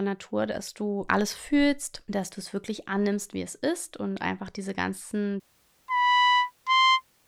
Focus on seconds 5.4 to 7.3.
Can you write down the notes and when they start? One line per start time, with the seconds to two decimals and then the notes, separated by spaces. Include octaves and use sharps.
5.91 B5
6.68 C6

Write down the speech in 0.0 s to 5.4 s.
Natur, dass du alles fühlst, dass du es wirklich annimmst, wie es ist und einfach diese ganzen,